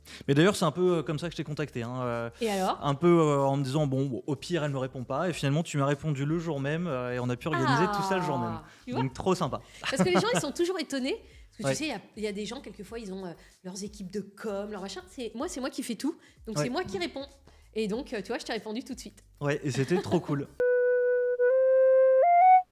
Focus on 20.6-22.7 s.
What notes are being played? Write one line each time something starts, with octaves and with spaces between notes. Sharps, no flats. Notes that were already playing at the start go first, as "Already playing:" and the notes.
Already playing: B4
B4
C5
F5
F#5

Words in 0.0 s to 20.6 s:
Mais d'ailleurs, c'est un peu euh, comme ça que je t'ai contacté. hein, euh, Et alors un peu euh, en me disant, bon, au pire, elle me répond pas. Et finalement, tu m'as répondu le jour même euh, et on a pu organiser Ah, tout ça le jour même. Vois Donc, trop sympa. Parce que les gens, ils sont toujours étonnés. Parce que Ouais. tu sais, il y a- il y, a des gens, quelquefois, ils ont euh, leurs équipes de com, leur machin. C'est- Moi, c'est moi qui fais tout. Donc, Ouais. c'est moi qui réponds. Et donc, euh, tu vois, je t'ai répondu tout de suite. Ouais, et c'était trop cool.